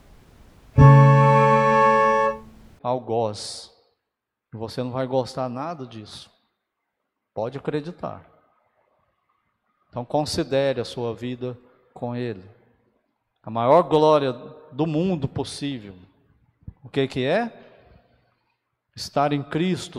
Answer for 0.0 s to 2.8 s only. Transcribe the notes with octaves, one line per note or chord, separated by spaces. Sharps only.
C#3 A3 A4 C#5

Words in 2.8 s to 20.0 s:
algoz. E você não vai gostar nada disso. Pode acreditar. Então considere a sua vida com Ele. A maior glória do mundo possível. O que, que é? Estar em Cristo